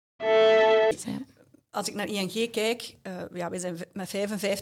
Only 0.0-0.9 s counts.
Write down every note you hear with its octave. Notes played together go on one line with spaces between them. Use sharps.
A4 E5